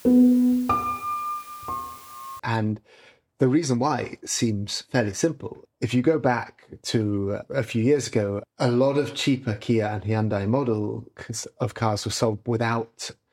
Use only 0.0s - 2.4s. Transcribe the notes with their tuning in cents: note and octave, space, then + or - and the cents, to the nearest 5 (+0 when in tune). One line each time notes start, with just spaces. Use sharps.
B3 +10
D6 +30
C6 +45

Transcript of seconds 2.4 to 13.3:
And the reason why seems fairly simple. If you go back to uh, a few years ago, a lot of cheaper Kia and Hyundai models of cars were sold without